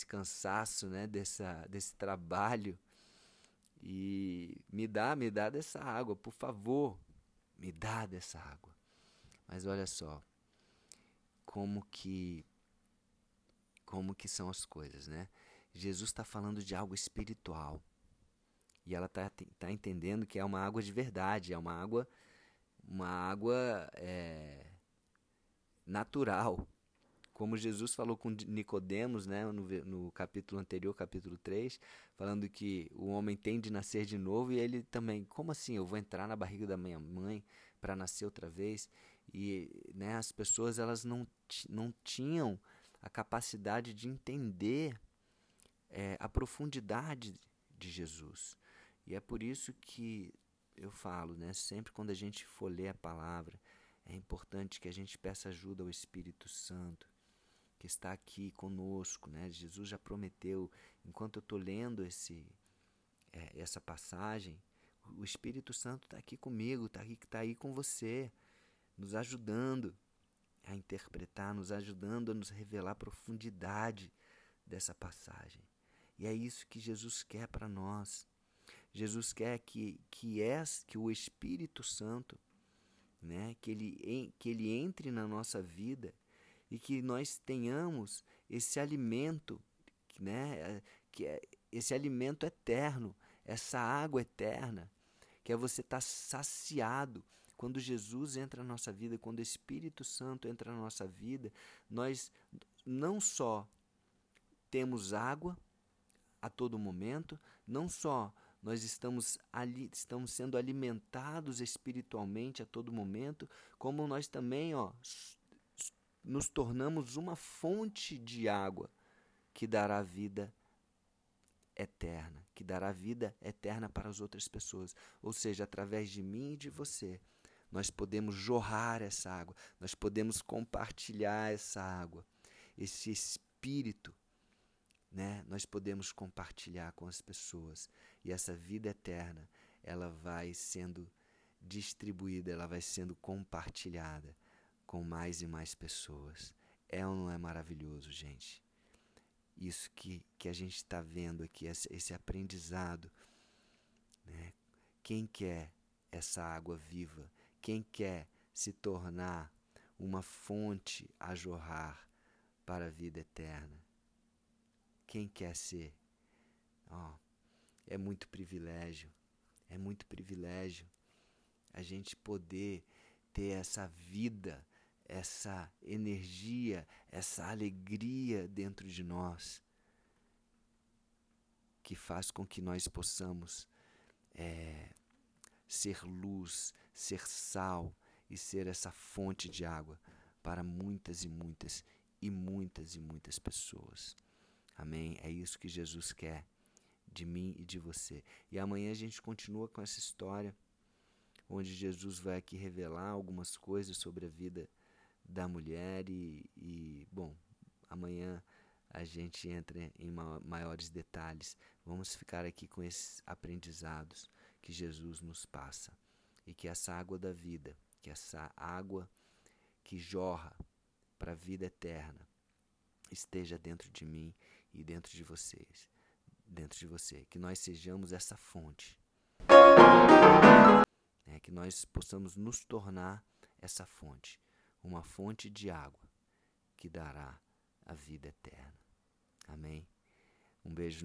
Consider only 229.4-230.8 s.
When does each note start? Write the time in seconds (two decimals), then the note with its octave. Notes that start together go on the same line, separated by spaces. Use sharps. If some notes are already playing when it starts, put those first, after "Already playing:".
229.49 C#4 F4 C#5 D#5
229.77 B1 F3 A#3 A#4 G#5 C6
230.09 D#4 G4
230.22 F#2 D#3 A4
230.42 D3 G#3 A3 B3 D4
230.64 G#4 E6